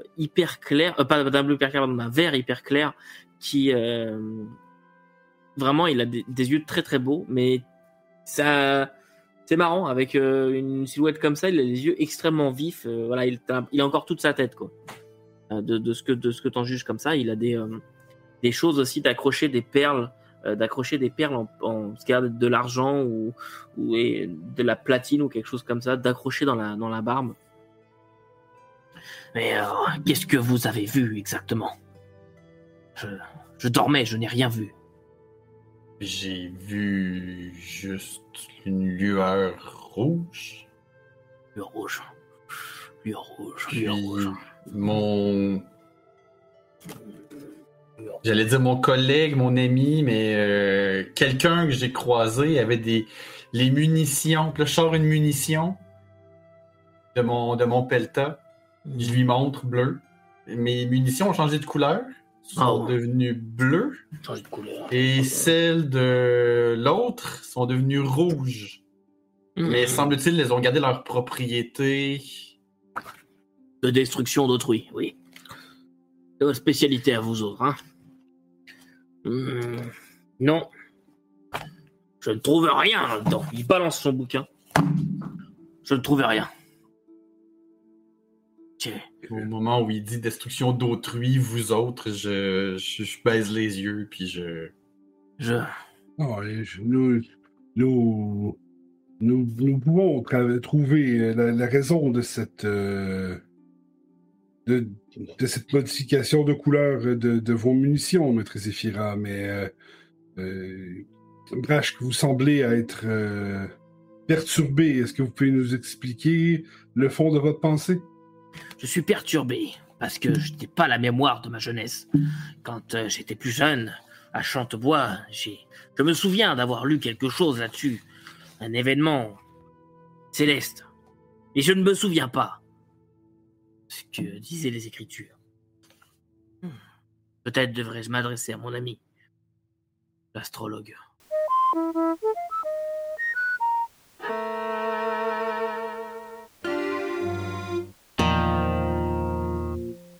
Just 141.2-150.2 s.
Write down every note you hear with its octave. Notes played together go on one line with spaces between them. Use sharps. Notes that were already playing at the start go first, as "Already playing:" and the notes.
D#5
C6
E4
E4
A4
F5
E6
D#5
A#6
F#6
A#5
A3 A#4
D4 F4 G4
G2 F#3
E2 A#2 D#3 F3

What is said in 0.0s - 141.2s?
hyper clair, euh, pas d'un bleu hyper clair, d'un vert hyper clair qui vraiment, il a des, yeux très très beaux, mais ça, c'est marrant avec une silhouette comme ça, il a les yeux extrêmement vifs. voilà, il, a- encore toute sa tête quoi. De, ce que de ce que t'en juges comme ça, il a des euh, des choses aussi d'accrocher des perles, d'accrocher des perles en, en ce a de l'argent ou ou et de la platine ou quelque chose comme ça, d'accrocher dans la dans la barbe. Mais euh, qu'est-ce que vous avez vu exactement? Je, je dormais, je n'ai rien vu. J'ai vu juste une lueur rouge. Le rouge. Le rouge, le rouge. mon. J'allais dire mon collègue, mon ami, mais euh, quelqu'un que j'ai croisé avait des les munitions. Puis là, je sors une munition de mon de mon Pelta. Je lui montre bleu. Mes munitions ont changé de couleur. Sont Oh. devenues bleues. Changer de couleur. Et celles de l'autre sont devenues rouges. Mais Mhm. semble-t-il, elles ont gardé leur propriété. De destruction d'autrui, oui. C'est votre spécialité à vous autres, hein. Hmm, Non. Je ne trouve rien là-dedans. Il balance son bouquin. Je ne trouve rien. Au moment où il dit destruction d'autrui, vous autres, je, je, je baise les yeux, puis je. Je. Nous, nous, nous, nous pouvons trouver euh, la, la raison de cette, euh, de, cette modification de couleur de, vos munitions, maître Zéphira, mais euh, euh, Brash, vous semblez être euh, perturbé. Est-ce que vous pouvez nous expliquer le fond de votre pensée? Je suis perturbé parce que je n'ai pas la mémoire de ma jeunesse. Quand euh, j'étais plus jeune, à Chantebois, je me souviens d'avoir lu quelque chose là-dessus, un événement céleste. Mais je ne me souviens pas ce que disaient les Écritures. Hmm. Peut-être devrais-je m'adresser à mon ami, l'astrologue,